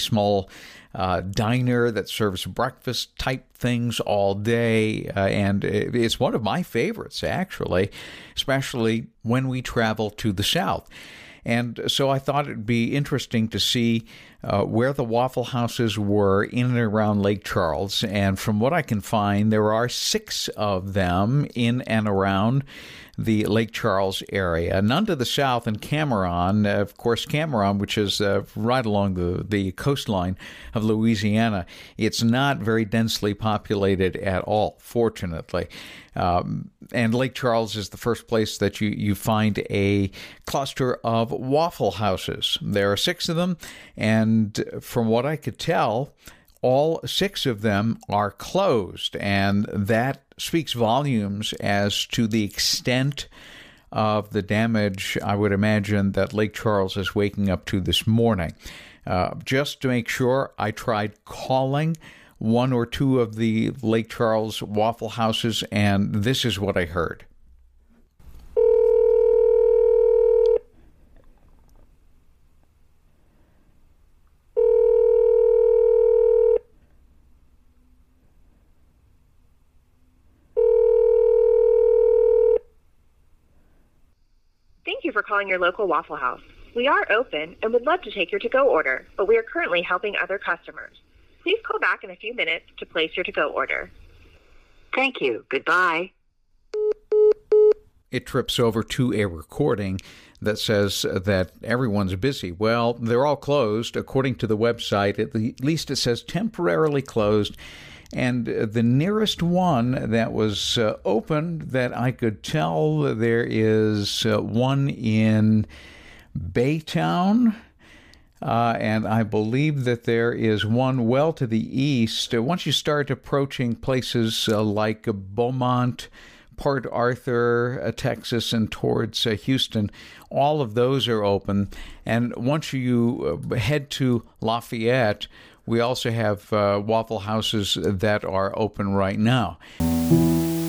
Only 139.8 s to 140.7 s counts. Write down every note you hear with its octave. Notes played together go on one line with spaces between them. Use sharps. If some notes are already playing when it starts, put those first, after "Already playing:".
Already playing: E2
E3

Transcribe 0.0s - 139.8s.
small uh, diner that serves breakfast type things all day. Uh, and it's one of my favorites, actually, especially when we travel to the South. And so I thought it'd be interesting to see uh, where the Waffle Houses were in and around Lake Charles. And from what I can find, there are six of them in and around the Lake Charles area. None to the south in Cameron. Uh, of course, Cameron, which is uh, right along the, the coastline of Louisiana, it's not very densely populated at all, fortunately. Um, and Lake Charles is the first place that you, you find a cluster of waffle houses. There are six of them, and from what I could tell, all six of them are closed, and that speaks volumes as to the extent of the damage I would imagine that Lake Charles is waking up to this morning. Uh, just to make sure, I tried calling one or two of the Lake Charles Waffle Houses, and this is what I heard. Thank you for calling your local Waffle House. We are open and would love to take your to-go order, but we are currently helping other customers. Please call back in a few minutes to place your to-go order. Thank you. Goodbye. It trips over to a recording that says that everyone's busy. Well, they're all closed. According to the website, at least it says temporarily closed and the nearest one that was uh, open that I could tell there is uh, one in Baytown. Uh, and I believe that there is one well to the east. Uh, once you start approaching places uh, like Beaumont, Port Arthur, uh, Texas, and towards uh, Houston. All of those are open. And once you uh, head to Lafayette, we also have uh, Waffle Houses that are open right now.